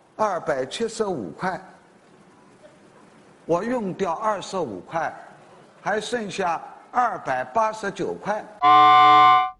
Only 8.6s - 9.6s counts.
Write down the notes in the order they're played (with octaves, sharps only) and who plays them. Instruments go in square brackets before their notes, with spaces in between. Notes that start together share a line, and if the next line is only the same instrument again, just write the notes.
[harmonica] F#5 C6 D6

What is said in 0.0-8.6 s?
二百七十五块，我用掉二十五块，还剩下二百八十九块。